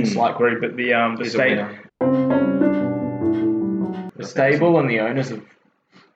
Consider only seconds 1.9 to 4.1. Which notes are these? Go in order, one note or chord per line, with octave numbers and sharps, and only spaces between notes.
C#3 C4
C#3
C#4
G3
G3 D4
B2
B2
A2
A2
G3
F#3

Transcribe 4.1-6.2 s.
the stable and the owners have.